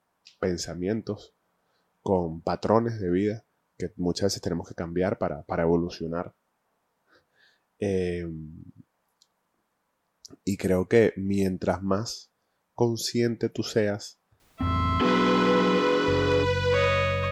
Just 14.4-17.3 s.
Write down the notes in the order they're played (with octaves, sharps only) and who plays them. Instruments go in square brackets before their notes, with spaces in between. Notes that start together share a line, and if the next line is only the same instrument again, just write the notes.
[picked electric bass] A1 F2 C4 [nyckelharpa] E5 C6
[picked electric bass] F#3 B3 [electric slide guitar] D4 F#4 G#4 [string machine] B4
[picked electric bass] F#1
[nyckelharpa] C#5 D#5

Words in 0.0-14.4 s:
pensamientos, con patrones de vida muchas veces tenemos que cambiar para, para evolucionar. Em, y creo que mientras más consciente tú seas